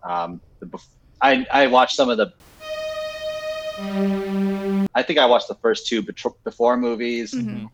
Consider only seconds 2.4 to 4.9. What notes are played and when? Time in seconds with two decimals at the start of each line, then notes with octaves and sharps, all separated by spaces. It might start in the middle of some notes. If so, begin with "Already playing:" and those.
2.58 D#5
3.76 G3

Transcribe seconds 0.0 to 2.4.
Um, the I I watched some of the.